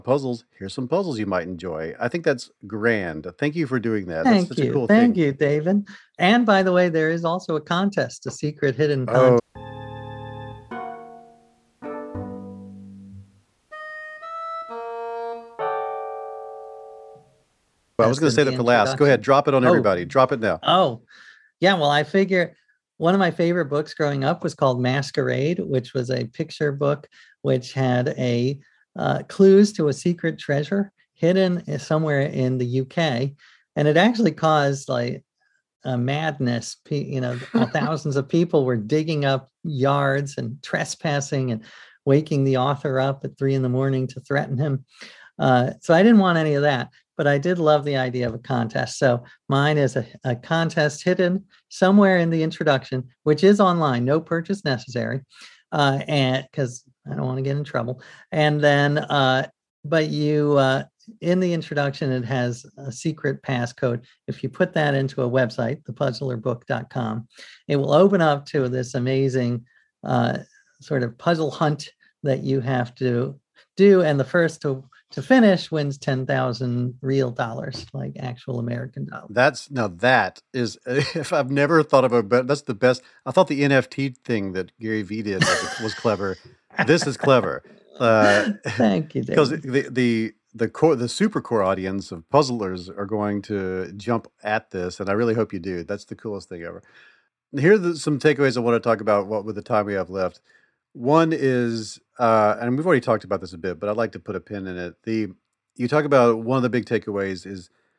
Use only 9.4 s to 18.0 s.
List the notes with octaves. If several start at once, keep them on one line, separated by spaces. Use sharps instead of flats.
D2 A2 C4 G#4 A5
A#3 F#4 F#5
B3 D4 A4
G2 B3
D#5
E5
A#3
A4 C#5 D#5 F#5 G5 D6